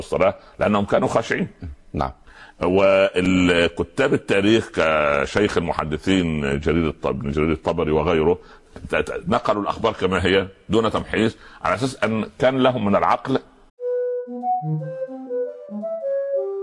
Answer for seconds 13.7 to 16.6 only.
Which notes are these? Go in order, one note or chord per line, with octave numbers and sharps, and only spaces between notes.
B4
B3
F#5
D#3
C5
C4
B4
D5
G#3
E5
C#5
G4